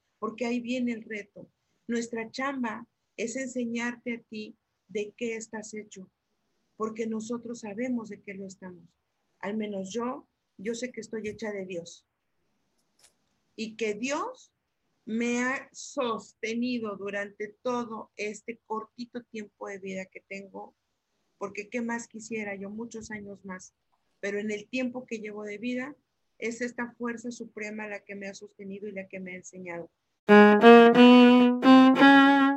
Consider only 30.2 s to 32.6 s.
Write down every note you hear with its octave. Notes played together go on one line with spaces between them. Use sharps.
G#3
A#3
B3
C4
C#4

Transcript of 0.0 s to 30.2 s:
Porque ahí viene el reto. Nuestra chamba es enseñarte a ti de qué estás hecho, porque nosotros sabemos de qué lo estamos. Al menos yo, yo sé que estoy hecha de Dios. Y que Dios me ha sostenido durante todo este cortito tiempo de vida que tengo, porque qué más quisiera yo, muchos años más, pero en el tiempo que llevo de vida, es esta fuerza suprema la que me ha sostenido y la que me ha enseñado